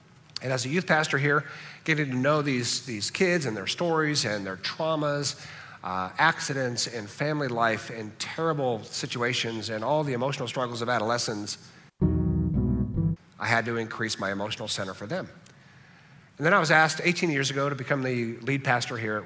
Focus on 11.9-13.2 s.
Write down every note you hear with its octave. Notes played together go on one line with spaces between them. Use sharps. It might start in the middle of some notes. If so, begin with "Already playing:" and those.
B1 E2 D#3 F#3
C2 G#2 B2
G1 E3